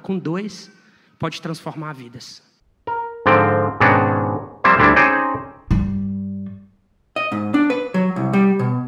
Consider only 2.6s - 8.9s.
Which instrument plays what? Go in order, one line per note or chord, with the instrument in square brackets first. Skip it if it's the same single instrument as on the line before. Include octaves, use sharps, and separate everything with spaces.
[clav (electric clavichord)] A#4
G#2 D3 F3 C4 G5
G#2 B2 D#3 C#4 D4 F#4
F3 G3 A#3 C4 C5 E5
D2 G3 C4 D4 E4
C4 C#4 D#4 G#4 C5 D5
[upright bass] G2 G3
[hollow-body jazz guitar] D#5
G#2
D4
B4
F#3
C2
G3
B2